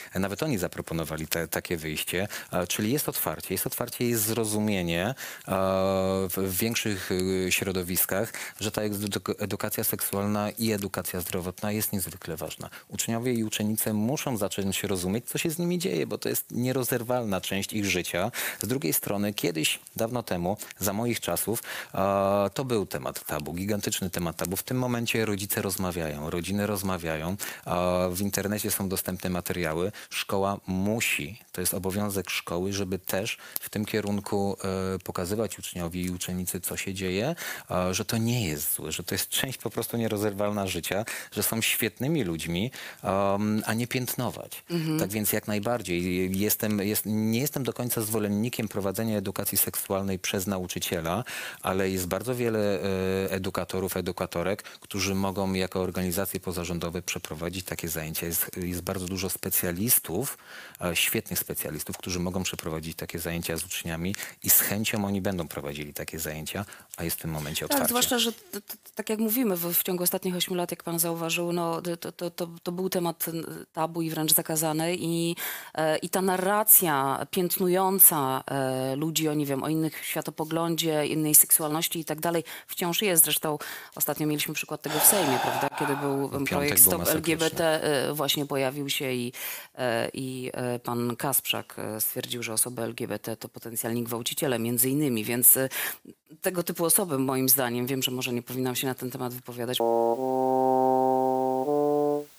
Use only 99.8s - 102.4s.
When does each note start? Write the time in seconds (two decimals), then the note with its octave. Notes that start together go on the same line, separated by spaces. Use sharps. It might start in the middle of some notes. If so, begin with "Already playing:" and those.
Already playing: A#2
100.16 C3
101.65 D3